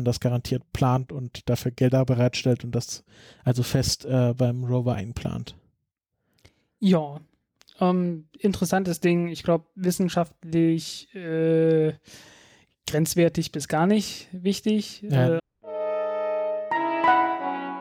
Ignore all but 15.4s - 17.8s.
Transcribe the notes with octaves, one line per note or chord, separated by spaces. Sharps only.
G#2 A4 D#5
C#3 D#4 E4 A#5
F#5 B5
F#3 B3 C#4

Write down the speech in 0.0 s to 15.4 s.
das garantiert plant und dafür Gelder bereitstellt und das also fest äh, beim Rover einplant. Ja, ähm, interessantes Ding. Ich glaube, wissenschaftlich äh, grenzwertig bis gar nicht wichtig. Ja,